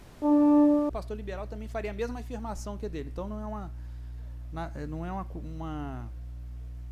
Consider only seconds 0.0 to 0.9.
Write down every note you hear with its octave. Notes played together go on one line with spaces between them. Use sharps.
D4